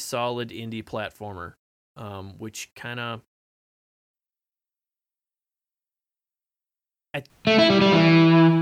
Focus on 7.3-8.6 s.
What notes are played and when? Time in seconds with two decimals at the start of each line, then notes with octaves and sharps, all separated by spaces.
7.47 A3
7.58 E4
7.70 G3
7.81 G3
7.93 E3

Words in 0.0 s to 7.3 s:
solid indie platformer, um, which kind of at